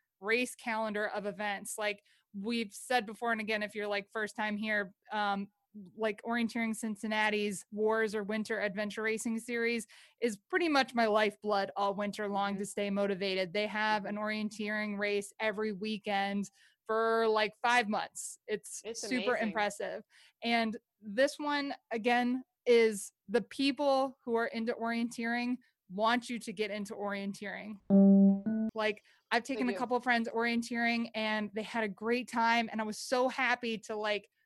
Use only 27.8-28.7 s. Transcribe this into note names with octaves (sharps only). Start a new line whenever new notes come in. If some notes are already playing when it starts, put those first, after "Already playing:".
G3
A3